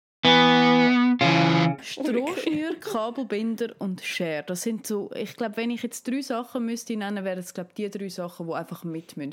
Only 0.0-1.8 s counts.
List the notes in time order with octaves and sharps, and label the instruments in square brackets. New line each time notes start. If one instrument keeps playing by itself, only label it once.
[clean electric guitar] E3 [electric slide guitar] B3
[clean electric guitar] C#3 [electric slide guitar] E3 F4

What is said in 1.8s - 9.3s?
Strohschnür, Kabelbinder und Share. Das sind so, ich glaube, wenn ich jetzt drei Sachen müsste nennen, wären es glaube die drei Sachen, die einfach mit müssen.